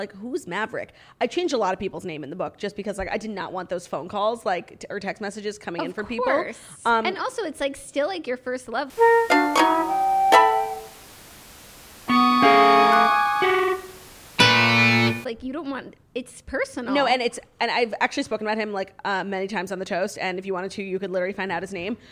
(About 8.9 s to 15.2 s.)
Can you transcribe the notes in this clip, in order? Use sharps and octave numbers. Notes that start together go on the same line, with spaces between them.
A#4
D4 F#4 F5
F#3 D#4 E4 C#6
G5
A4 E5 B5
B3 C#6 D#6
A3 C#4 G#4 F5 G#5
D6 F#6
F#4 G4
A#2 A3 B4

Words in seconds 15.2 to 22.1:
Like you don't want it's personal. no, and it's and I've actually spoken about him like uh, many times on the toast, and if you wanted to, you could literally find out his name.